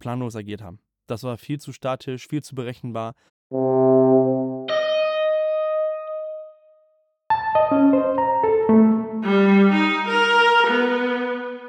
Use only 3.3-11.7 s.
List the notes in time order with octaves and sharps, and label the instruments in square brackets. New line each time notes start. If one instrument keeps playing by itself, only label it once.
[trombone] C3
[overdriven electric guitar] D#5
[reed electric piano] A5
D#5
C#4
C5
A#5
A4
A3
[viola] G3
D#4
A#4
B3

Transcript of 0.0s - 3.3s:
planlos agiert haben. Das war viel zu statisch, viel zu berechenbar